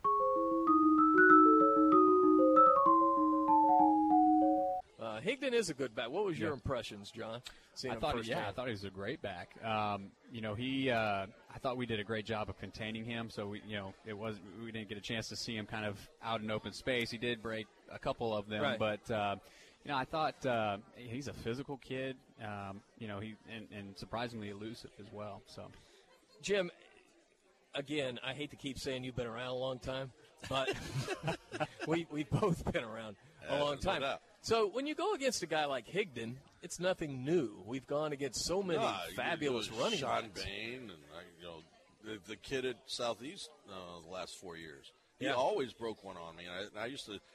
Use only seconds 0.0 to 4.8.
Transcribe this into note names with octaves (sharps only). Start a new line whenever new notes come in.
G#4 C#6
C5
E4
E4
D#4 D#6
D#4
D#4 E6
F#4 F#6
D#4 E6
A4
C#5 E6
D#4
F#4 D#6
F#4
D#4
C5
C#5 E6
C#5 D#6
C#6
E4 C6
C#5
D#4
C#5
D#4 A5
C#5
F#5
D#4 G#5
D#4
D#4 F#5
D#4
C#5
C#5